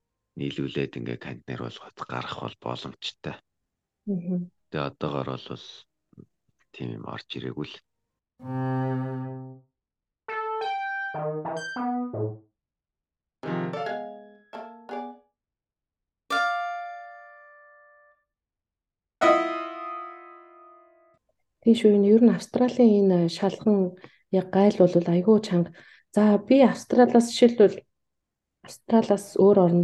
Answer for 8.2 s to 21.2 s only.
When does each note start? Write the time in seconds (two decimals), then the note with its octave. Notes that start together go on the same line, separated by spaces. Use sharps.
8.43 C3
10.28 A4
10.61 G5
11.14 D#3
11.45 E3
11.57 G6
11.76 B3
12.13 A2
13.43 C3 D#3 F3 G#3
13.73 A4 D5 F5
13.86 G#3 B3 F5 G#6
14.53 A#3 A4 E5
14.89 B3 G#4 D5
16.30 D5 F5
19.21 E4 F4 D#5 E5 F#5